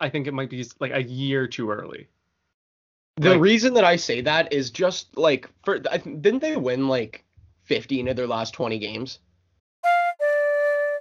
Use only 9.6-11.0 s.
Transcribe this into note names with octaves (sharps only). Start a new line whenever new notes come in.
F5
D5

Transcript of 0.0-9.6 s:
I think it might be like a year too early. The Like- reason that I say that is just like for didn't they win like 15 of their last 20 games?